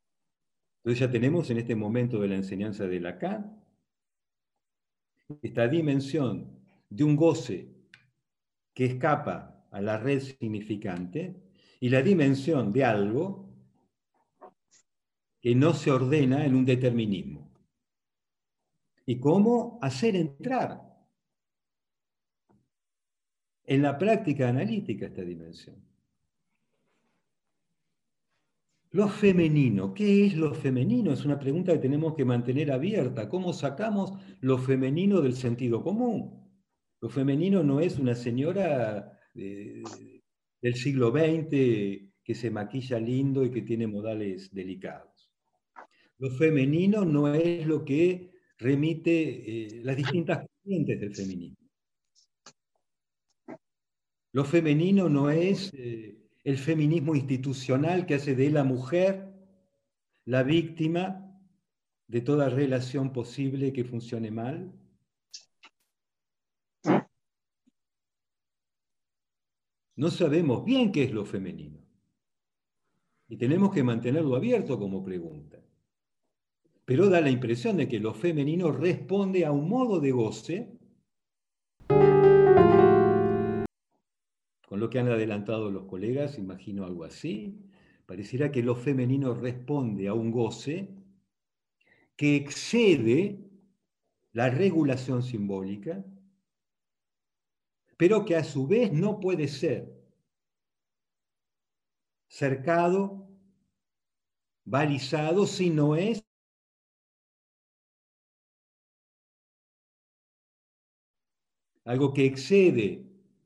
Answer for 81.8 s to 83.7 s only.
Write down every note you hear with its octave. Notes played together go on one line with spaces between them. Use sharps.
D3 G3 G#4
G4
G#4
G4
F#4
A2 F3 G#3 F4
G4
F#4